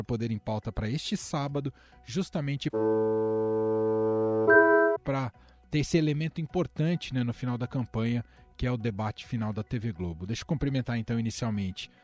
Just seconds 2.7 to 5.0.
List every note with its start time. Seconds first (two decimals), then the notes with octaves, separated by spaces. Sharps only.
2.74 A2
4.47 E4 G#4 G6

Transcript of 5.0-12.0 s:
para ter esse elemento importante né, no final da campanha, que é o debate final da TV Globo. Deixa eu cumprimentar então inicialmente